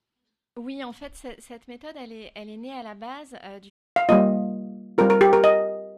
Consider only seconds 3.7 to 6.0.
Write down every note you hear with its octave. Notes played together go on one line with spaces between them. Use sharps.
F5
G3 A#3 F4 D#5
G3 C4 F4 A#4
A#4
G4
A#4
D#5